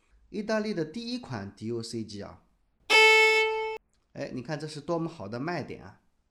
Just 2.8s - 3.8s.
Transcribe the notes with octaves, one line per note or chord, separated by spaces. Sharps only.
A4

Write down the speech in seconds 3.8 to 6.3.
哎，你看这是多么好的卖点啊！